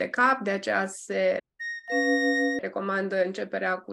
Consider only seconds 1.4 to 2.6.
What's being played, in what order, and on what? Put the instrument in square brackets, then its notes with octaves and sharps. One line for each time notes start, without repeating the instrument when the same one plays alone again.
[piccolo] A#6
[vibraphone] C#4 B4 F5 [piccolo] A#6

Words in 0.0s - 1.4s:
de cap, de aceea se